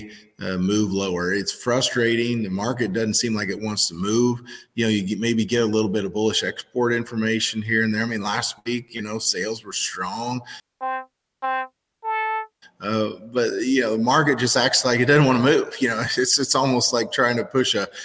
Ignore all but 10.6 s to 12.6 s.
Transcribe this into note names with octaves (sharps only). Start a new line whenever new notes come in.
C4
C4
A4